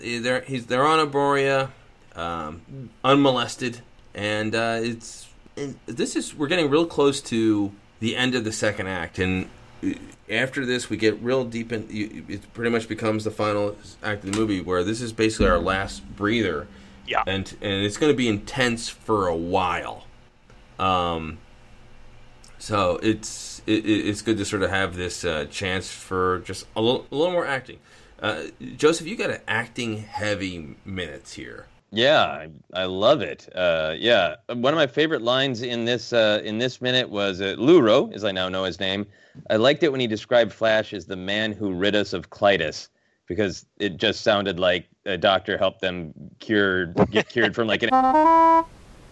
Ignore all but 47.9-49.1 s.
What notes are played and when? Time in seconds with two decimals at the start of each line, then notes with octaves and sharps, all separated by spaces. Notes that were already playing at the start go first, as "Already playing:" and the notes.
47.91 C4
48.02 C4
48.13 D#4
48.24 E4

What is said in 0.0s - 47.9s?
They're he's they're on Arboria, um, unmolested, and uh, it's and this is we're getting real close to the end of the second act, and after this we get real deep in. It pretty much becomes the final act of the movie, where this is basically our last breather yeah. and and it's going to be intense for a while. Um, so it's it, it- it's good to sort of have this uh, chance for just a little a little more acting. Uh, Joseph, you got an acting heavy minutes here. Yeah, I, I love it. Uh, yeah, one of my favorite lines in this uh, in this minute was uh, Luro, as I now know his name. I liked it when he described Flash as the man who rid us of Klytus. because it just sounded like a doctor helped them cure get cured from like an